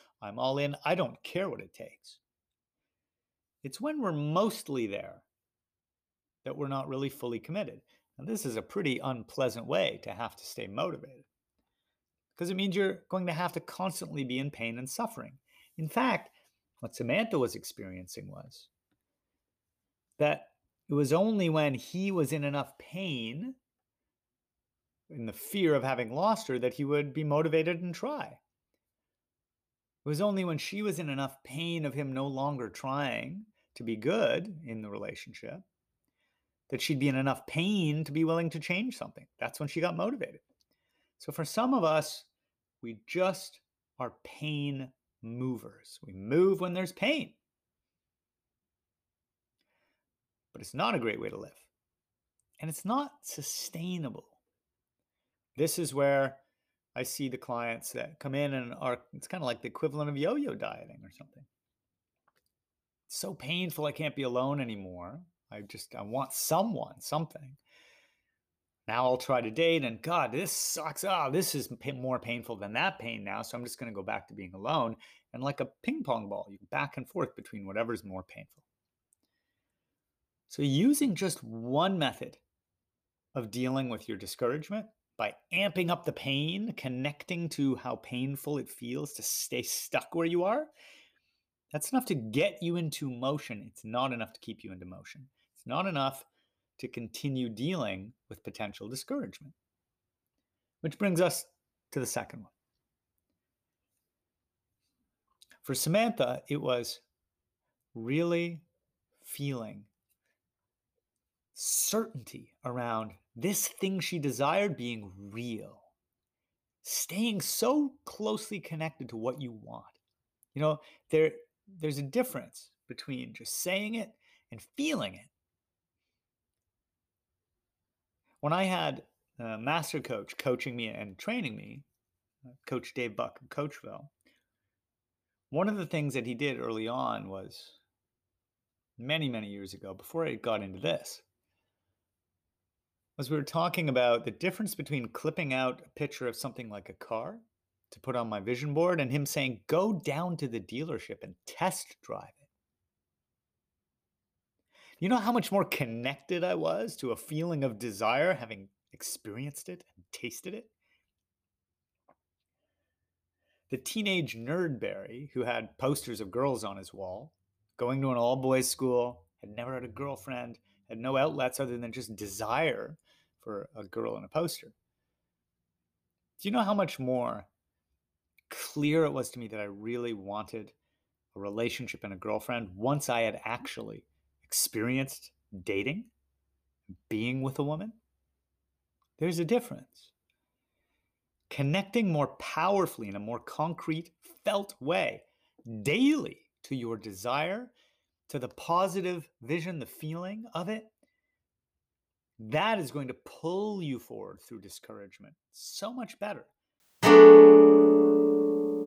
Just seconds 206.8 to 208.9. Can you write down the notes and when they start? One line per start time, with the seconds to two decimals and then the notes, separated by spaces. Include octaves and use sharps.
207.03 F#3 G#3 A3 B3 D4 F#4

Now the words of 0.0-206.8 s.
I'm all in. I don't care what it takes. It's when we're mostly there that we're not really fully committed. And this is a pretty unpleasant way to have to stay motivated because it means you're going to have to constantly be in pain and suffering. In fact, what Samantha was experiencing was that it was only when he was in enough pain, in the fear of having lost her, that he would be motivated and try. It was only when she was in enough pain of him no longer trying to be good in the relationship that she'd be in enough pain to be willing to change something. That's when she got motivated. So for some of us, we just are pain movers. We move when there's pain. But it's not a great way to live. And it's not sustainable. This is where I see the clients that come in and are, it's kind of like the equivalent of yo yo dieting or something. It's so painful, I can't be alone anymore. I just I want someone, something. Now I'll try to date, and God, this sucks. Ah, oh, this is more painful than that pain now. So I'm just going to go back to being alone. And like a ping pong ball, you back and forth between whatever's more painful. So using just one method of dealing with your discouragement by amping up the pain, connecting to how painful it feels to stay stuck where you are, that's enough to get you into motion. It's not enough to keep you into motion. It's not enough to continue dealing with potential discouragement. Which brings us to the second one. For Samantha, it was really feeling certainty around this thing she desired being real, staying so closely connected to what you want. You know, there there's a difference between just saying it and feeling it. When I had a master coach coaching me and training me, uh, Coach Dave Buck of Coachville, one of the things that he did early on was many, many years ago, before I got into this, was we were talking about the difference between clipping out a picture of something like a car to put on my vision board and him saying, go down to the dealership and test drive it. You know how much more connected I was to a feeling of desire having experienced it and tasted it? The teenage nerd Barry, who had posters of girls on his wall, going to an all boys school, had never had a girlfriend, had no outlets other than just desire for a girl in a poster. Do you know how much more clear it was to me that I really wanted a relationship and a girlfriend once I had actually experienced dating, being with a woman. There's a difference. Connecting more powerfully in a more concrete, felt way daily to your desire, to the positive vision, the feeling of it, that is going to pull you forward through discouragement so much better